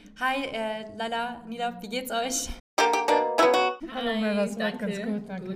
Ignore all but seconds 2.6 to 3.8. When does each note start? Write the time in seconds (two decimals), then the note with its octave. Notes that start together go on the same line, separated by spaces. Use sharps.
2.78 D3 A#3 G4
2.93 G4
3.08 B2 A#3 D4
3.38 C#3 F#3 B3 E4
3.54 F#4